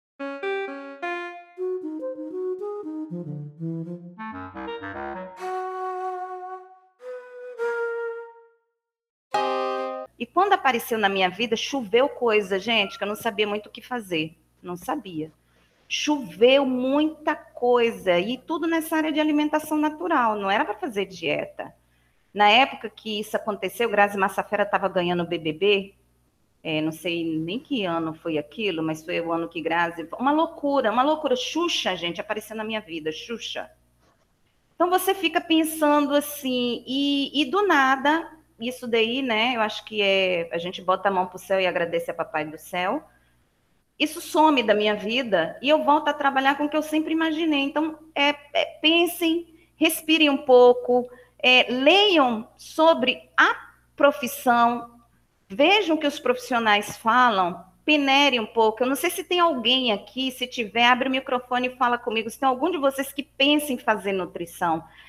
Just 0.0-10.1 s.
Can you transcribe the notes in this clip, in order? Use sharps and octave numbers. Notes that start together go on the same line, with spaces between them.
C#4
G4
C#4
F4
F#4
D#4
C5
D#4
F#4
G#4
D#4
F3
D3
E3
F3
A3
F#2
C2
A#4
G2
C#2
F#3
F#4
B4
A#4
C4 G4 D#5 G#5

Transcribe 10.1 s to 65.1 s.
E quando apareceu na minha vida, choveu coisa, gente, que eu não sabia muito o que fazer. Não sabia. Choveu muita coisa. E tudo nessa área de alimentação natural. Não era para fazer dieta. Na época que isso aconteceu, Grazi Massafera estava ganhando o BBB. É, não sei nem que ano foi aquilo, mas foi o ano que Grazi. Uma loucura, uma loucura. Xuxa, gente, apareceu na minha vida. Xuxa. Então você fica pensando assim, e, e do nada, isso daí, né? Eu acho que é a gente bota a mão para o céu e agradece a Papai do Céu. Isso some da minha vida e eu volto a trabalhar com o que eu sempre imaginei. Então, é, é, pensem, respirem um pouco, é, leiam sobre a profissão, vejam o que os profissionais falam, penere um pouco. Eu não sei se tem alguém aqui, se tiver, abre o microfone e fala comigo. Se tem algum de vocês que pensa em fazer nutrição.